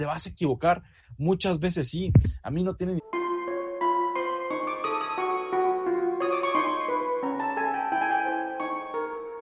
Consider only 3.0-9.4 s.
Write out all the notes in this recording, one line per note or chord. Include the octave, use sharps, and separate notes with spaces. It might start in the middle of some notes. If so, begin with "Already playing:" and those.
Already playing: A4
F4 C6
C#5
F4 B5
C5 C6
D#4 C#6
D6
A4 D#6
D#6
F#4 C#6
F#4
F4
C#5 D#6
D6
C#6
D#4 C6
B4
C#4 A#5
A5
A4 G#5
G5
E4 G5
G#5
G5
C5
D#4 C#6
A#4